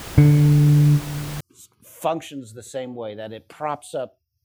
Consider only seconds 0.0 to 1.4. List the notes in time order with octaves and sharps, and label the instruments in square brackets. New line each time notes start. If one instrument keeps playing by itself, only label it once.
[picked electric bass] D3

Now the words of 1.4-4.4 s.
functions the same way, that it props up